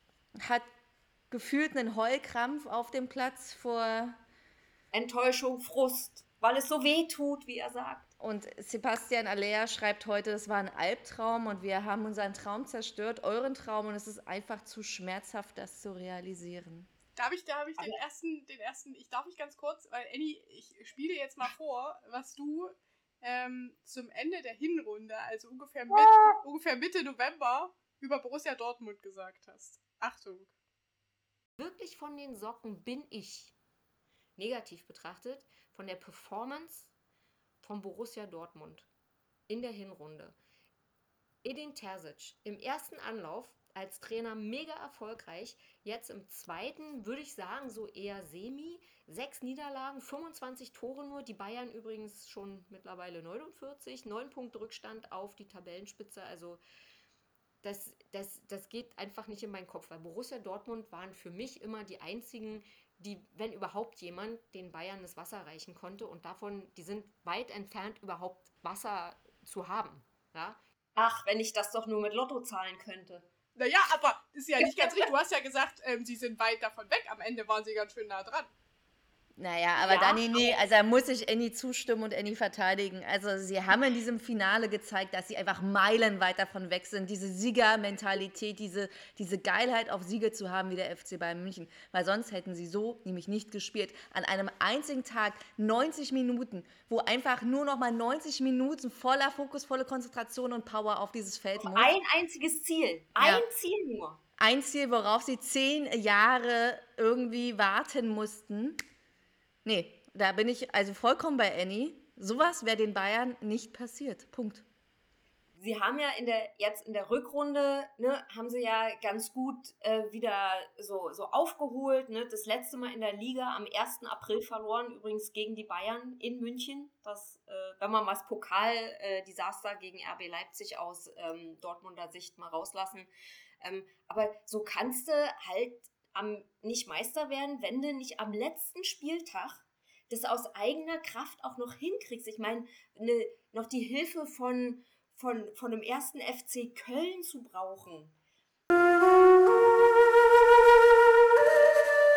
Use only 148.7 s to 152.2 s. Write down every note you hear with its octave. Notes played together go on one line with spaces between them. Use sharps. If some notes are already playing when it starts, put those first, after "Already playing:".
Already playing: F4
F#4
A#4
D5
D#5
D5
D#5
D5
D5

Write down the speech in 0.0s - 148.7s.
hat gefühlt einen Heulkrampf auf dem Platz vor Enttäuschung, Frust, weil es so weh tut, wie er sagt. Und Sebastian Aller schreibt heute, es war ein Albtraum und wir haben unseren Traum zerstört, euren Traum, und es ist einfach zu schmerzhaft, das zu realisieren. Darf ich, da habe ich den ersten, den ersten, ich darf mich ganz kurz, weil Annie, ich spiele jetzt mal vor, was du ähm, zum Ende der Hinrunde, also ungefähr, mit, ungefähr Mitte November, über Borussia Dortmund gesagt hast. Achtung. Wirklich von den Socken bin ich negativ betrachtet von der Performance von Borussia Dortmund in der Hinrunde. Edin Terzic im ersten Anlauf als Trainer mega erfolgreich. Jetzt im zweiten würde ich sagen, so eher semi. Sechs Niederlagen, 25 Tore nur. Die Bayern übrigens schon mittlerweile 49. Neun Punkte Rückstand auf die Tabellenspitze. Also das, das, das geht einfach nicht in meinen Kopf, weil Borussia Dortmund waren für mich immer die einzigen, die, wenn überhaupt jemand, den Bayern das Wasser reichen konnte und davon, die sind weit entfernt, überhaupt Wasser zu haben. Ja? Ach, wenn ich das doch nur mit Lotto zahlen könnte. Naja, aber das ist ja nicht ganz richtig. Du hast ja gesagt, ähm, sie sind weit davon weg. Am Ende waren sie ganz schön nah dran. Naja, aber ja, Dani, nee, also da muss ich Annie zustimmen und Annie verteidigen. Also sie haben in diesem Finale gezeigt, dass sie einfach meilenweit davon weg sind, diese Siegermentalität, diese, diese Geilheit auf Siege zu haben wie der FC Bayern München. Weil sonst hätten sie so nämlich nicht gespielt. An einem einzigen Tag 90 Minuten, wo einfach nur noch mal 90 Minuten voller Fokus, volle Konzentration und Power auf dieses Feld muss. Ein einziges Ziel. Ein ja. Ziel nur. Ein Ziel, worauf sie zehn Jahre irgendwie warten mussten. Nee, da bin ich also vollkommen bei Annie. Sowas wäre den Bayern nicht passiert. Punkt. Sie haben ja in der, jetzt in der Rückrunde, ne, haben sie ja ganz gut äh, wieder so, so aufgeholt. Ne? Das letzte Mal in der Liga am 1. April verloren, übrigens gegen die Bayern in München. Das, äh, wenn man mal das Pokal-Desaster äh, gegen RB Leipzig aus ähm, Dortmunder Sicht mal rauslassen. Ähm, aber so kannst du halt am, nicht Meister werden, wenn du nicht am letzten Spieltag das aus eigener Kraft auch noch hinkriegst. Ich meine, ne, noch die Hilfe von, von, von dem ersten FC Köln zu brauchen,